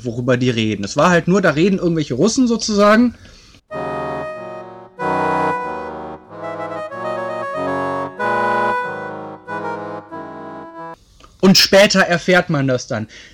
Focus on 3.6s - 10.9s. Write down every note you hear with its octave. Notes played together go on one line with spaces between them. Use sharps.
D#2 C#3 F#3 D#5
A#2 F#3
F#2 D#3 F#3 B4
D#2 D#3 F#3
G#2 E3 G#3
E5
E5
E5
D#5
A#2 F#3 C#5
D#5
C#5
D#5
C#5
F#2 C#3 F#3 D#5
C#5
A#2 G#3 B4
G#2 D#3 F#3
G#2 E3 G#3 B4
A#4
F#2 D#3 G#3 E4
E3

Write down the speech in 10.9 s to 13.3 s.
und später erfährt man das dann.